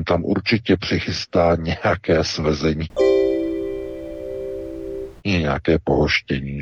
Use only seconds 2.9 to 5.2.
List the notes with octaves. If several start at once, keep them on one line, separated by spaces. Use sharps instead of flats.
E4 G4 C5 D5